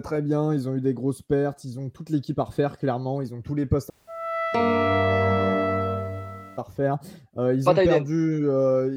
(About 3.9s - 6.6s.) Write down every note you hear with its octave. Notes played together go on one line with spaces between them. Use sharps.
E5
G2 A#3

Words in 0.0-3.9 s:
très bien, ils ont eu des grosses pertes, ils ont toute l'équipe à refaire, clairement, ils ont tous les postes